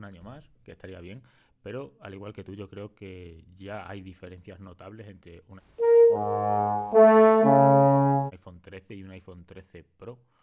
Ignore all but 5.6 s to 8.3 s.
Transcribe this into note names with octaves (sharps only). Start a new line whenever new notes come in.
A#4
G#2
A3
C#3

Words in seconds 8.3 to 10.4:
iPhone 13 y un iPhone 13 Pro,